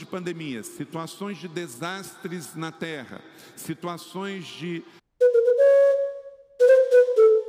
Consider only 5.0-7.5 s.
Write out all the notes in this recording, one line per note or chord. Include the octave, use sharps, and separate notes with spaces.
B4
A#4
B4
C#5
B4
C5
B4
A4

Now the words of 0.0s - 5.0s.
pandemias, situações de desastres na terra, situações de